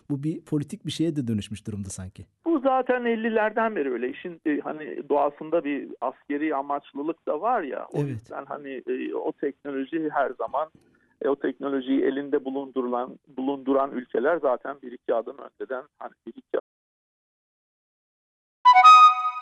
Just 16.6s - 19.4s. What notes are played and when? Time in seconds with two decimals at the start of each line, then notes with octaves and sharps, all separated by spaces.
18.65 B5
18.74 F#5
18.84 D#6